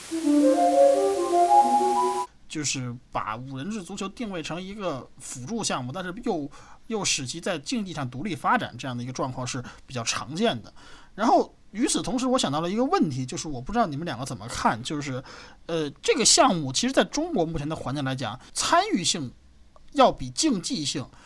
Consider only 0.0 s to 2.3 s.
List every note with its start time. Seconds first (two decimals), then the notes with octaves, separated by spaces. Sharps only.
0.11 E4
0.23 D4
0.42 C5
0.56 F5
0.73 C#5
0.94 G4
1.17 F4
1.32 F5
1.49 G#5
1.63 B3
1.79 F#4
1.96 B5